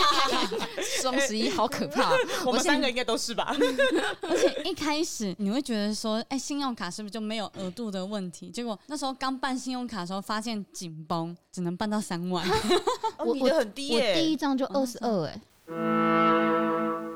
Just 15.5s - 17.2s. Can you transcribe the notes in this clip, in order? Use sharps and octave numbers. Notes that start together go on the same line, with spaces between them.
E3 A3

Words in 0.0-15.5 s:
双十一。好可怕！我们三个应该都是吧。而且一开始你会觉得说，哎、欸，信用卡是不是就没有额度的问题？结果那时候刚办信用卡的时候，发现紧绷，只能办到三万。哦，你的很低耶，我第一张就二十二哎。